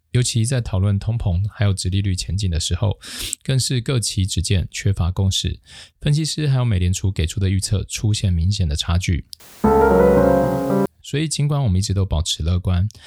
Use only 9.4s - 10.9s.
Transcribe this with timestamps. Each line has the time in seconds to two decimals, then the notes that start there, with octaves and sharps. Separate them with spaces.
9.64 C#2 A4
9.81 A#4
9.90 F#3
9.99 B4
10.17 C#3 C5
10.43 C#3
10.70 G3